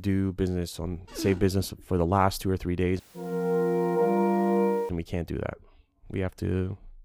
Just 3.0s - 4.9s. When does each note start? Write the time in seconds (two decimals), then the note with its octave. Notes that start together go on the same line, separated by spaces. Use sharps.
3.15 F3 C4 F4 A#4
3.96 G3 D4 F4 A#4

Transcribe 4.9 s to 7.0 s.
and we can't do that. We have to